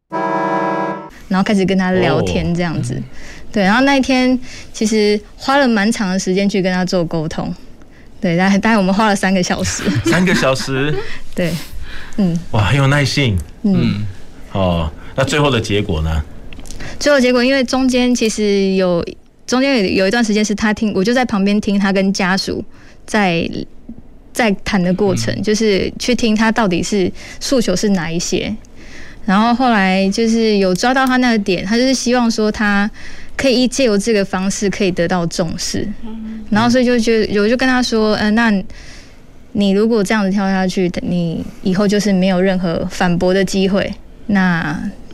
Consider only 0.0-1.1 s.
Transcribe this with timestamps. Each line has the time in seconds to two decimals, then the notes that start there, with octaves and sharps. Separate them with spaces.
0.12 D#3 F#3 G3 E4